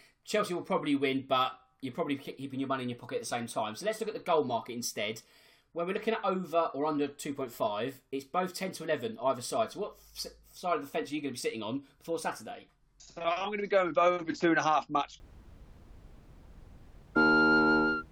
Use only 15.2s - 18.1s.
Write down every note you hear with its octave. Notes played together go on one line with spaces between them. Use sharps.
D#2 F6